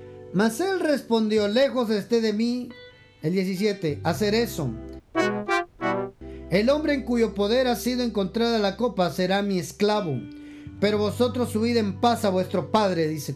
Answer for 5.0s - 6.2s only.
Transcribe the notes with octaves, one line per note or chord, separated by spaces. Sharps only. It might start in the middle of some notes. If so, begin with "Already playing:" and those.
B2 G#3 E4 F#4
F4 G4
B2 G3 E4 F#4